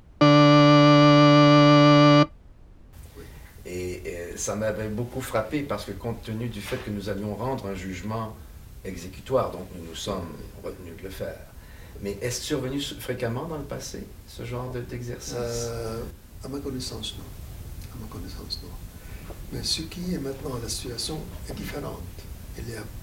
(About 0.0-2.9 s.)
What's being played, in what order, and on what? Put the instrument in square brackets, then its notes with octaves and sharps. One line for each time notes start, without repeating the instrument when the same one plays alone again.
[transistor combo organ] D3 D4